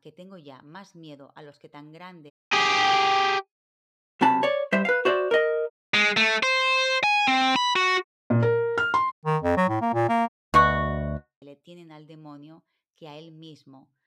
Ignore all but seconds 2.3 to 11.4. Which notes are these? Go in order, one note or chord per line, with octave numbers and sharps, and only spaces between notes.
G4 G#4
B1 C3 C#4 A5 B5
C#5 D5
G3 C5 E5
B4 F5
F#4 C5 D5 E5
A#4 D#5
G#3
A3
C5
G#5
C4
B5
F#4
A#2
A#4
F6
C6
D#3
F2
F#3
A2
A#3
A#2
A#3
D2 B2 F#4 C#6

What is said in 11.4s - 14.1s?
le tienen al demonio que a él mismo,